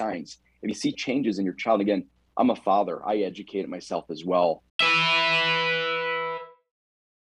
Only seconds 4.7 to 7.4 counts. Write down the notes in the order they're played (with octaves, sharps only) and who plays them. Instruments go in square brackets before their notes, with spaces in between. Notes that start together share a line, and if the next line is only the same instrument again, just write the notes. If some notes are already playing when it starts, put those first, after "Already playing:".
[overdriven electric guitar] B4 E5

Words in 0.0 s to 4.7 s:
signs. If you see changes in your child, again, I'm a father. I educated myself as well